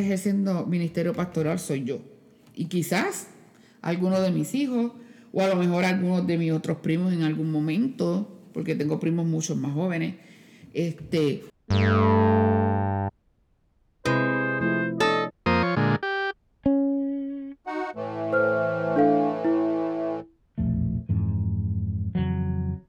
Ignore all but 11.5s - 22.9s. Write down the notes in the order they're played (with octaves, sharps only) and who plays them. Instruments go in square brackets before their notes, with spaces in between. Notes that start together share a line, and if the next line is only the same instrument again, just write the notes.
[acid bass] G2 [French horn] A3
[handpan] C3 E4 B4 [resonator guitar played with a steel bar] G#3 [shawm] C5
[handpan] F3 A3 E4 [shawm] C5
[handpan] D4 C#5 [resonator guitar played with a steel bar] A4 [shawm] D#5
[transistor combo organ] F2 A#3 C5 D#6
F3 C#5
A#2 D3 G#3
G4
[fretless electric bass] C#4
[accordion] D#4 F#4 F#5
A2 E3 A3
[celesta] C5 F6
D4 A4 F5
E4
[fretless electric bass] E1 A#1 F2 A3
F2 G#2 E3
F2 C#3 E3 F#3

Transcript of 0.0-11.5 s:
ejerciendo ministerio pastoral soy yo. Y quizás algunos de mis hijos, o a lo mejor algunos de mis otros primos en algún momento, porque tengo primos mucho más jóvenes, este,